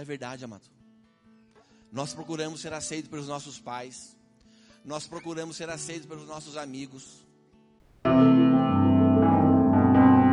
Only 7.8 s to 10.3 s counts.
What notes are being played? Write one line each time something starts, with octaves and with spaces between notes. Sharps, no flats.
C3 E3
A3
E3
C4
G2
E3
A3
A3
E3
D#3 C4
A2 A3
G2
B2
C4
B2 C4
C4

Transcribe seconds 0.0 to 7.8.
é verdade, amado. Nós procuramos ser aceitos pelos nossos pais. Nós procuramos ser aceitos pelos nossos amigos.